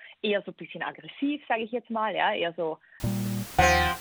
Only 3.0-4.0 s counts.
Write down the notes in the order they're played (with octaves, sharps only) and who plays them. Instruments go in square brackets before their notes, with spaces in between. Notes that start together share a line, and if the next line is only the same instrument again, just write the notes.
[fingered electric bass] A#2 G3
[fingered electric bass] D#2 [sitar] F3 C4 [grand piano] F#5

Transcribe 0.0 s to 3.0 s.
eher so ein bisschen aggressiv, sage ich jetzt mal, ja, eher so